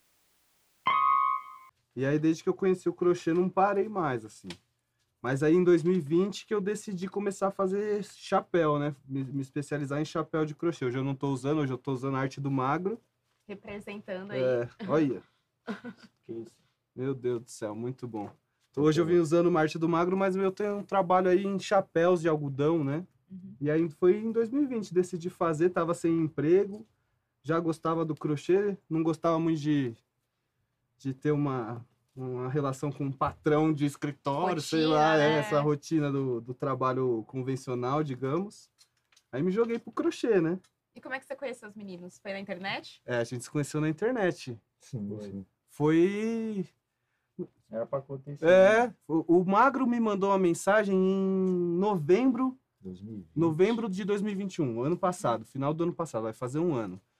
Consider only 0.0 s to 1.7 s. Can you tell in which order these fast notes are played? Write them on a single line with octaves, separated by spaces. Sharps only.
C6 C#6 D#6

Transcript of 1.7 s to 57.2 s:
E aí, desde que eu conheci o crochê, não parei mais, assim. Mas aí, em 2020, que eu decidi começar a fazer chapéu, né? Me, me especializar em chapéu de crochê. Hoje eu não tô usando, hoje eu tô usando a arte do magro representando aí. É, olha. Meu Deus do céu, muito bom. Então, hoje eu vim usando Marte do Magro, mas eu tenho um trabalho aí em chapéus de algodão, né? Uhum. E aí foi em 2020, decidi fazer, tava sem emprego, já gostava do crochê, não gostava muito de, de ter uma, uma relação com um patrão de escritório, rotina, sei lá, é, né? essa rotina do, do trabalho convencional, digamos. Aí me joguei pro crochê, né? E como é que você conheceu os meninos? Foi na internet? É, a gente se conheceu na internet. Sim, sim. Foi. Era pra acontecer. É, né? o, o, Magro me mandou uma mensagem em novembro. 2020. Novembro de 2021, ano passado, final do ano passado, vai fazer um ano.